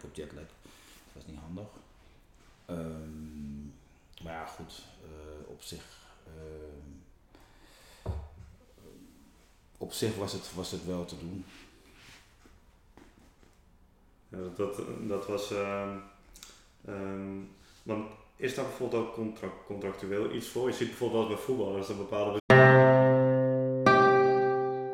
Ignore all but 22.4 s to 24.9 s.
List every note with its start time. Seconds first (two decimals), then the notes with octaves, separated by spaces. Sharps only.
22.50 C3
23.86 G4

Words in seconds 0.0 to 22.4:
op jetlag. Dat was niet handig. Ehm, maar ja, goed. eh, op zich... ehm, op zich was het, was het wel te doen. Ja, dat, dat, dat was. ehm, ehm, want is daar bijvoorbeeld ook contract, contractueel iets voor? Je ziet bijvoorbeeld wel bij voetbal dat er bepaalde